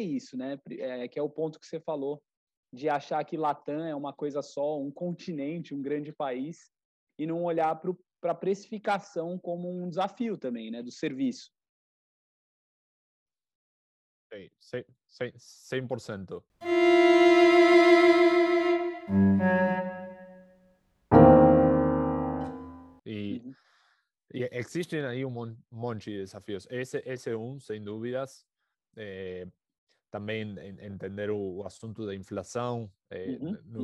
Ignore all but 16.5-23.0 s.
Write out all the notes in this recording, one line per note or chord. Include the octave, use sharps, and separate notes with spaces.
E4 F4
G2
F#3
E2 D#3 A#3 C4